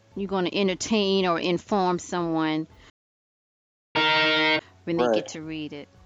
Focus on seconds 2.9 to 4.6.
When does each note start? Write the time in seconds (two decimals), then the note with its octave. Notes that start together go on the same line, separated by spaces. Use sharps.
3.96 D#4 A#4